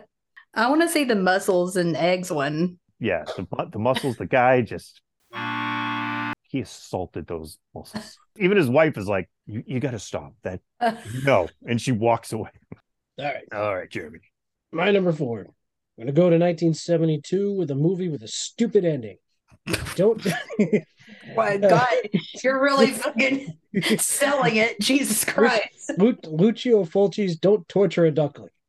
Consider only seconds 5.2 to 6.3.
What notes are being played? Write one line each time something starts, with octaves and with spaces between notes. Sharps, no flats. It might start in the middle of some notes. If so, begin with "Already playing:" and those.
A#2 G3 A#3 D4 C#6